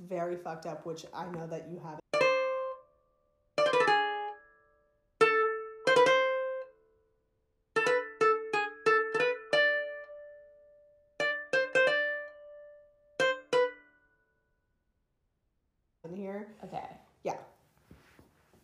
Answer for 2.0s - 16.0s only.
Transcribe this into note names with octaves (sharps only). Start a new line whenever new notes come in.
D5
C5
D5
C5
B4
A4
G#4
A4
C5
B4
C5
A4
B4
A4
G#4
A4
A4
B4
D5
D5
C5
C5
D5
C5
B4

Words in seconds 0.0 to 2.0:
very fucked up, which I know that you have